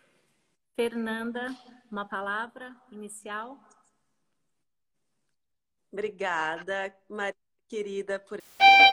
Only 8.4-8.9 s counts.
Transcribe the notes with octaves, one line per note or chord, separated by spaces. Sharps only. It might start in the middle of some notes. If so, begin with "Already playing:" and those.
G5